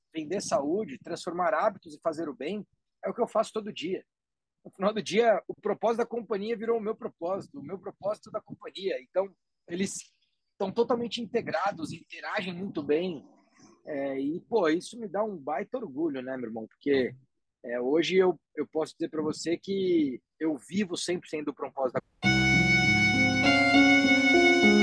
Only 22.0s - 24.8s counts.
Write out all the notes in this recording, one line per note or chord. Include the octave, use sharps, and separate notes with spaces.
C2 F#5
F3
G#2
C4
C#4 F5
C#4 F#5
C4
F4
G#3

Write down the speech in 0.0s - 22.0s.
vender saúde, transformar hábitos e fazer o bem, é o que eu faço todo dia. No final do dia, o propósito da companhia virou o meu propósito, o meu propósito da companhia. Então, eles estão totalmente integrados, interagem muito bem. É, e, pô, isso me dá um baita orgulho, né, meu irmão? Porque é, hoje eu, eu posso dizer para você que eu vivo 100% do propósito da